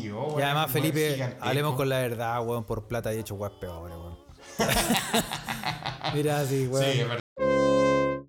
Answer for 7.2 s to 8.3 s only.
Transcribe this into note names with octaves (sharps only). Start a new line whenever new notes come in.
C#2 C5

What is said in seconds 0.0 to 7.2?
yo, weón. y además Felipe, hablemos con la verdad, weón, por plata y hecho weón peor, weón. Mira así, weón. Sí, es verdad.